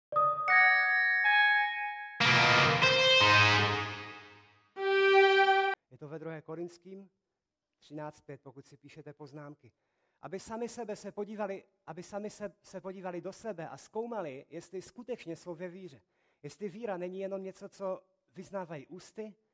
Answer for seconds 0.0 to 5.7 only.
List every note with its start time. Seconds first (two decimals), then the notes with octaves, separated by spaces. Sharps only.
0.12 D5 D#6
0.48 F#5 D6 F#6 G#6 A#6 C#7
1.24 G#5
2.21 B2 A#3
2.82 C5
3.21 G#3 D#4
4.80 G4 G5